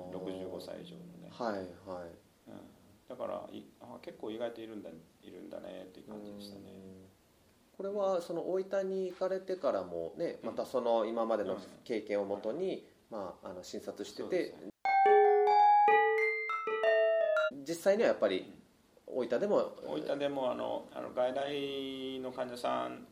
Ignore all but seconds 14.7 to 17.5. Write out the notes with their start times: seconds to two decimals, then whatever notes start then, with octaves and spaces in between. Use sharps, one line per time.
14.85 G5
15.06 G#4
15.25 F#5
15.47 G#5
15.60 G#5
15.88 A4
16.18 C7
16.49 E6
16.67 A4
16.83 E5
17.21 D#5
17.37 F6